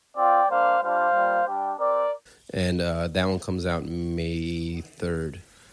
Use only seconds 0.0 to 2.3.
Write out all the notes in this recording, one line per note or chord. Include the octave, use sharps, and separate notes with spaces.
C4 F4 D5 G5
G3 A#3 D4 C5 F5
G3 D4 F4 C5 F5
G3 A#3 F4
G3 D4 G4
C4 G4 A#4 D5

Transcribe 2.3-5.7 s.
and uh, that one comes out May third.